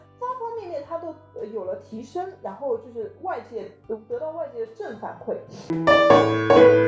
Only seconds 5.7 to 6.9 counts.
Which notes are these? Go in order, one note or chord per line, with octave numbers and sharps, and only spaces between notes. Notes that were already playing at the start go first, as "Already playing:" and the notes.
Already playing: E3
D5
A2 C#5
C#5
A2 B4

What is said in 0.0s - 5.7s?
方方面面她都有了提升，然后就是外界得到外界的正反馈，